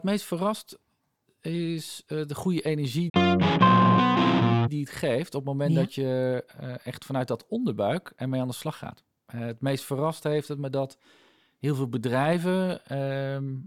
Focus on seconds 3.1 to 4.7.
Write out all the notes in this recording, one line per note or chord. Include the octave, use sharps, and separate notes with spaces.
F#2 F4
E3 C#4 G#4
B1 A#2 F#3 C5
B3
C4 E4 F4
A#2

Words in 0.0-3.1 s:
het meest verrast is uh, de goede energie